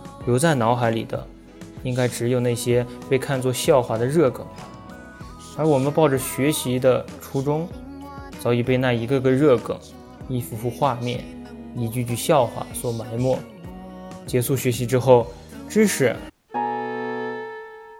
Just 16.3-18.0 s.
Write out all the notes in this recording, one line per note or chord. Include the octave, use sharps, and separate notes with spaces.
B2 A4 G#5 A#5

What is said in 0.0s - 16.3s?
留在脑海里的，应该只有那些被看作笑话的热梗，而我们抱着学习的初衷。早已被那一个个热梗、一幅幅画面、一句句笑话所埋没。结束学习之后，知识